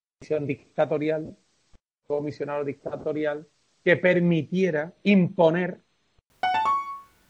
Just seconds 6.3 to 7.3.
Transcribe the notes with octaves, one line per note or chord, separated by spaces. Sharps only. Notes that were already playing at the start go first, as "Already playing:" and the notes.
F#5
A5
C#6